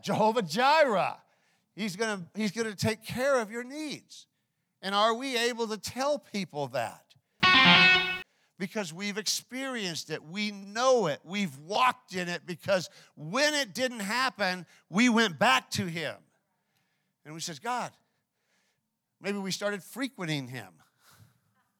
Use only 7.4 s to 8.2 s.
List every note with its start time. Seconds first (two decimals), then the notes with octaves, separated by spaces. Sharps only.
7.44 F#4
7.54 C4
7.65 F3
7.75 F#4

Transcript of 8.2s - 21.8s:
because we've experienced it. We know it. We've walked in it because when it didn't happen, we went back to Him. And we said, God, maybe we started frequenting Him.